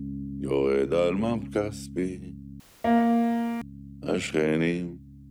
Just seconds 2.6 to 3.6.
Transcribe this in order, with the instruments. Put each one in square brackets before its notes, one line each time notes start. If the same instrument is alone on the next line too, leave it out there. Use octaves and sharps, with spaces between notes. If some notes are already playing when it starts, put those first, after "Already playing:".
[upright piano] A#3